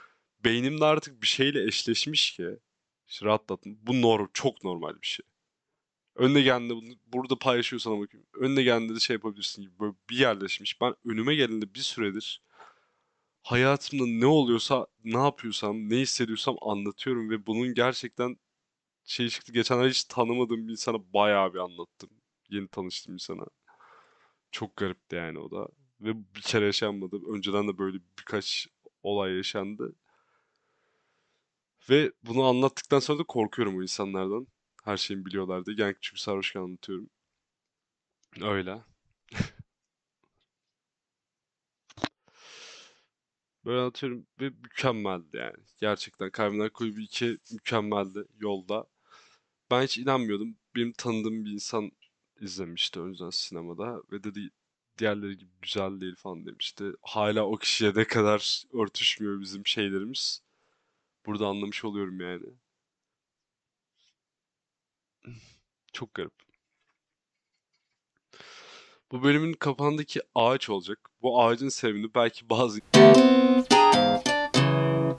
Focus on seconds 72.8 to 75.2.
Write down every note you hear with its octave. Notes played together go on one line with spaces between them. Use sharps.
D3 E3 A3 B3 G4 A#4
B3 C4
D4 G#4 G5 G#5 A#5
E2 G#2 F5
D4 D5
F#2 C#3 E3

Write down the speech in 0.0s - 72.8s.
beynimde artık bir şeyle eşleşmiş ki işte rahatlattım. Bu norm, çok normal bir şey. Önüne geldiğinde bunu burada paylaşıyorsan bakayım. Önüne geldiğinde de şey yapabilirsin gibi böyle bir yerleşmiş. Ben önüme geldiğinde bir süredir hayatımda ne oluyorsa, ne yapıyorsam, ne hissediyorsam anlatıyorum ve bunun gerçekten şey çıktı. Geçenler hiç tanımadığım bir insana bayağı bir anlattım. Yeni tanıştığım insana. Çok garipti yani o da. Ve bir kere yaşanmadı. Önceden de böyle birkaç olay yaşandı. Ve bunu anlattıktan sonra da korkuyorum o insanlardan. Her şeyimi biliyorlardı. Yani çünkü sarhoşken anlatıyorum. Öyle. Böyle anlatıyorum ve mükemmeldi yani. Gerçekten Kalbimden Kulübü 2 mükemmeldi yolda. Ben hiç inanmıyordum. Benim tanıdığım bir insan izlemişti önceden sinemada ve dedi diğerleri gibi güzel değil falan demişti. Hala o kişiye ne kadar örtüşmüyor bizim şeylerimiz. Burada anlamış oluyorum yani. Çok garip. Bu bölümün kapağındaki ağaç olacak. Bu ağacın sebebini belki bazı